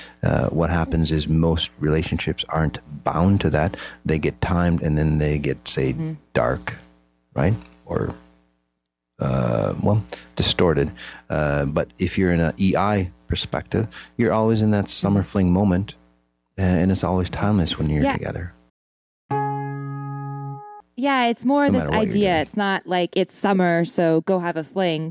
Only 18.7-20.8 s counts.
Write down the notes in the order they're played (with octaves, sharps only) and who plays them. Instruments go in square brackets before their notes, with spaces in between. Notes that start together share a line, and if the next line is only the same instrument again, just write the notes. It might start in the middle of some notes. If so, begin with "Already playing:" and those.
[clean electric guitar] C#3 [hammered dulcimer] G#4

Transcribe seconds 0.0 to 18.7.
uh, what happens is most relationships aren't bound to that. They get timed and then they get, say, dark, right? Or, uh, well, distorted. Uh, but if you're in an EI perspective, you're always in that summer fling moment and it's always timeless when you're Yeah. together.